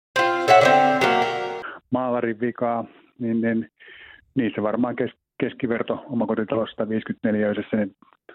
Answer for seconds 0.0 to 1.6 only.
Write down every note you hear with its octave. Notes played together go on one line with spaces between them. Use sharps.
C4 F4
A4 C#5 E5 F#5
D3 B3 C4
F#3 A3 A#3
A#4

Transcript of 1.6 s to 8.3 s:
maalarin vikaa, niin, niin niissä varmaan kes, keskiverto omakotitalosta 54 niin,